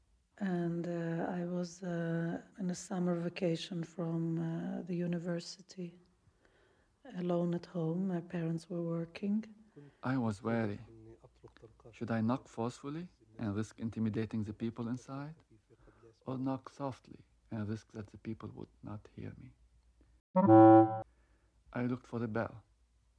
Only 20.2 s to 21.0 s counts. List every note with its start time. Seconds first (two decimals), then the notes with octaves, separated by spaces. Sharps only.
20.36 F#3
20.41 G3
20.47 A2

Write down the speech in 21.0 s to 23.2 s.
I looked for the bell.